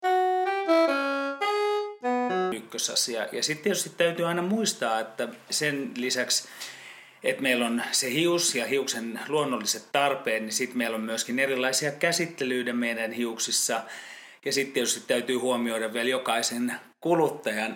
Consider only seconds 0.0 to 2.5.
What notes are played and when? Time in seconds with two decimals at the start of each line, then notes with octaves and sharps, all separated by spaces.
0.03 F#4
0.45 G4
0.67 E4
0.87 C#4
1.41 G#4
2.04 B3
2.29 F#3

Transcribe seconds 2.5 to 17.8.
ykkösasia. Ja sitten tietysti täytyy aina muistaa, että sen lisäksi, että meillä on se hius ja hiuksen luonnolliset tarpeet, niin sitten meillä on myöskin erilaisia käsittelyitä meidän hiuksissa. Ja sitten tietysti täytyy huomioida vielä jokaisen kuluttajan